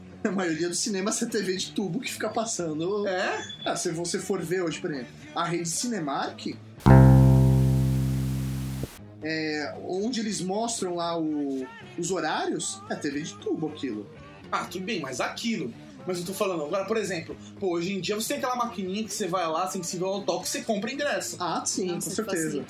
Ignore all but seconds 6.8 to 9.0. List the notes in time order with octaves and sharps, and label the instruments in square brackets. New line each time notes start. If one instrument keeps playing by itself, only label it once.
[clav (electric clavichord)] C2 C3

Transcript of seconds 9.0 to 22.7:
é, onde eles mostram lá o- os horários, é TV de tubo aquilo. Ah, tudo bem, mas aquilo. Mas eu tô falando, agora, por exemplo, pô, hoje em dia você tem aquela maquininha que você vai lá, sensível ao toque, você compra ingresso. Ah, sim, Nossa, com certeza.